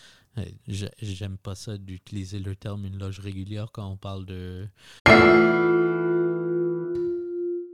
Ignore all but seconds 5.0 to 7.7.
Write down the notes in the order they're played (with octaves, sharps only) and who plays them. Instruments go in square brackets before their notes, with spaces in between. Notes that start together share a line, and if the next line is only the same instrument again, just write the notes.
[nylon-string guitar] E3 A3 B3 [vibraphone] F4 [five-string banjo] D5 E5 [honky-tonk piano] C7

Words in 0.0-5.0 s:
euh, j'ai- J'aime pas ça d'utiliser le terme une loge régulière quand on parle de.